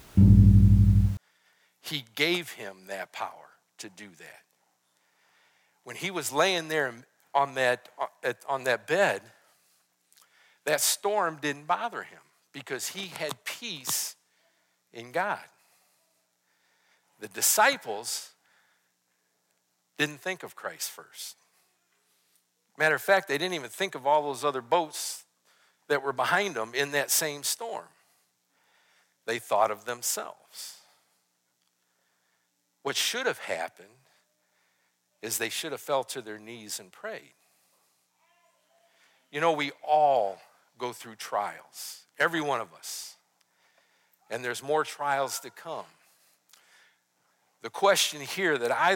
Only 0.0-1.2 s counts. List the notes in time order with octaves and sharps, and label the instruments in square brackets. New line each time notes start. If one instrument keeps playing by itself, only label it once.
[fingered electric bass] A1 G2